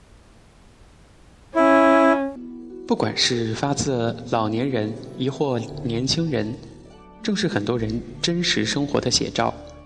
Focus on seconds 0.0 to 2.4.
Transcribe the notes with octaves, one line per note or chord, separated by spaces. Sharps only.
C#4 E4